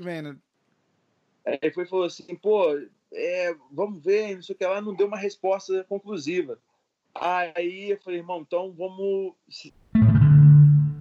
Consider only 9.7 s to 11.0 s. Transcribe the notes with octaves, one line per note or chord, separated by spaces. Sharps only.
A3
A2
D3
C#3
D3